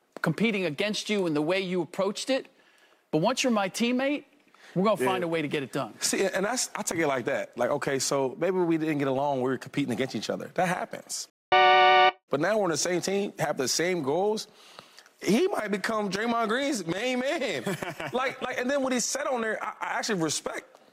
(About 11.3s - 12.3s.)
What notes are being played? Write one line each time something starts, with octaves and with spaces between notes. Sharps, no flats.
F#4 D5 F#5 A#5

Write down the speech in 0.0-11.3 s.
competing against you and the way you approached it, but once you're my teammate, we're gonna find a way to get it done. See, and that's I take it like that. Like, okay, so maybe we didn't get along. We were competing against each other. That happens.